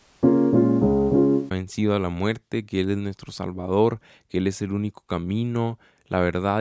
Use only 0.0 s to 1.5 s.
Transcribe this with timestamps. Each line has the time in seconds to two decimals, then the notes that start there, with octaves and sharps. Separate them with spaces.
0.23 C#3 A#3 C#4 F4
0.52 A#2 G#3 C#4 F4
0.81 C#2 C#3 G#3 C#4
1.11 C#3 G#3 C#4 F4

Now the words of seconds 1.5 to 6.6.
vencido a la muerte, que Él es nuestro Salvador, que Él es el único camino, la verdad